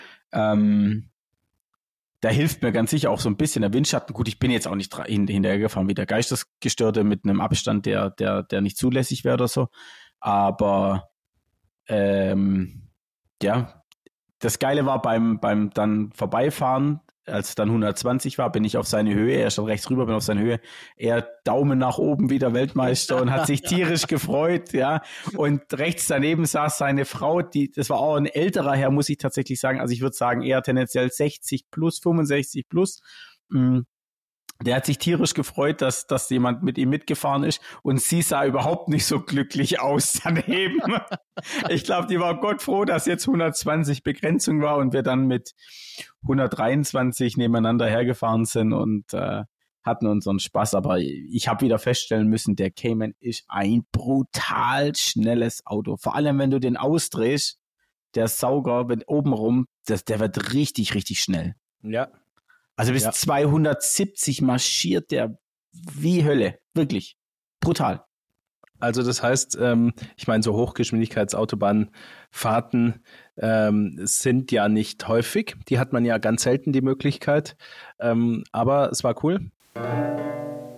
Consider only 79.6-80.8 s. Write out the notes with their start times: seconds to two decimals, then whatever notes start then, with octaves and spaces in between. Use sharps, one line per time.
79.76 A#2
79.84 B2
79.91 D3
80.17 D3